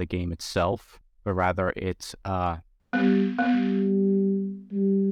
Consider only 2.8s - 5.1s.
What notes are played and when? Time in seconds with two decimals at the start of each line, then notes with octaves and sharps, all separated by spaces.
2.93 G3 B3
3.38 B3
3.53 G3
4.72 G3